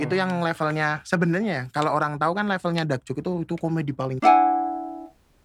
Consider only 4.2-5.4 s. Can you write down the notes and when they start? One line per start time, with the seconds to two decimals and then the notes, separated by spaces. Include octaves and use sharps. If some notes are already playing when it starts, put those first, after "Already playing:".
4.22 D4 E4 F#5 G#5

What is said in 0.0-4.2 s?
itu yang levelnya sebenarnya ya, kalau orang tahu kan levelnya dark joke itu itu komedi paling